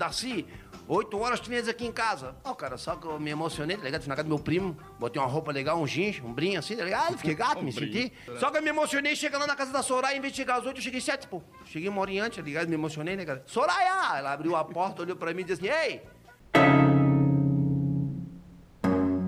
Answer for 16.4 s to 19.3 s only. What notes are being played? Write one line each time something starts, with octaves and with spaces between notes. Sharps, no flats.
C2 F2 C#3 D#4 A4 E5
F#2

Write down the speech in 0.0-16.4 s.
Darcy, 8 horas tu vens aqui em casa. Ó, cara, só que eu me emocionei, tá ligado? Fui na casa do meu primo, botei uma roupa legal, um jeans, um brinho assim, tá ligado? Fiquei gato, me senti. Só que eu me emocionei, chega lá na casa da Soraya, em vez de chegar às 8, eu cheguei às 7, pô. Cheguei uma hora antes, tá ligado? Me emocionei, né, cara? Soraya! Ela abriu a porta, olhou pra mim e disse assim, ei!